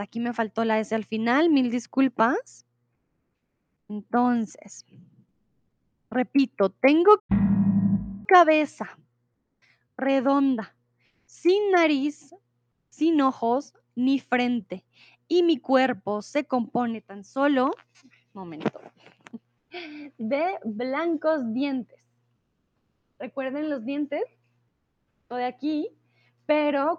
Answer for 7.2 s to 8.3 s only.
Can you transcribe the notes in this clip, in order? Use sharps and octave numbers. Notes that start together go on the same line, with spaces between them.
A1 G3 G#3 A#3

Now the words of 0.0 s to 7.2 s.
Aquí me faltó la S al final, mil disculpas. Entonces, repito, tengo